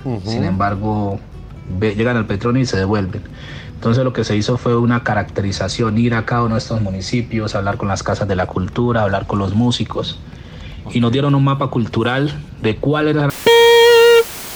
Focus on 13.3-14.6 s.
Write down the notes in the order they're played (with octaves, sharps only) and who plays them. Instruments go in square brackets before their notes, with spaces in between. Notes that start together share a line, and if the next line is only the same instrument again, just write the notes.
[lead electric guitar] A#4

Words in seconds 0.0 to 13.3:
uh -huh. sin embargo ve, llegan al Petronio y se devuelven. Entonces lo que se hizo fue una caracterización, ir a cada uno de estos municipios, hablar con las casas de la cultura, hablar con los músicos. Y nos dieron un mapa cultural de cuáles